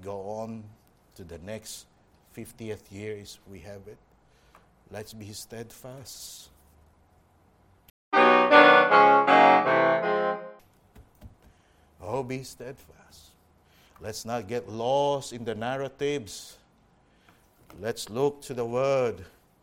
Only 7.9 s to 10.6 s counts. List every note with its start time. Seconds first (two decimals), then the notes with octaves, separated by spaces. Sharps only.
8.14 B2 F#3 B3 D#4 G4
8.51 D#3 F#3 B3 D4
8.89 C#3 F3 G#3 C#4
9.26 C#3 F#3 A#3 D#4
9.64 C3 E3 A3
10.02 F3 G#3 C4